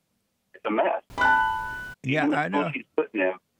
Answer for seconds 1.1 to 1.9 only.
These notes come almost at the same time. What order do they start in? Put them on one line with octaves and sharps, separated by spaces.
B5 F#6 A5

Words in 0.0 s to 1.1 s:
it's a mess.